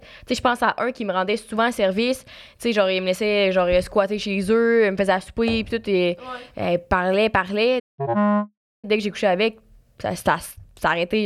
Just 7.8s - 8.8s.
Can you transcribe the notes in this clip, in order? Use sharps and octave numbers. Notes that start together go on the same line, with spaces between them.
C#3
A#2
G#3